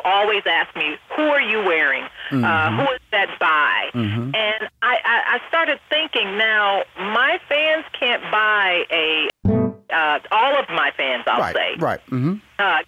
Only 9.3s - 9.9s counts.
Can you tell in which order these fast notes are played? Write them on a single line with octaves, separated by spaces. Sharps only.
G2 A3 B2 G3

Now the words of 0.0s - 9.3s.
always ask me, who are you wearing? Uh, mm-hmm. Uh, who is that by? Mm-hmm. And I, I, I started thinking now, my fans can't buy a,